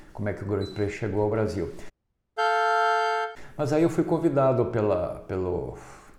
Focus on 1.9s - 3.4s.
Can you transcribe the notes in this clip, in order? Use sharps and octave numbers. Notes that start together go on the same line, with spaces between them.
A4 F5 G6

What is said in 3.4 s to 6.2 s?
Mas aí eu fui convidado pela, pelo,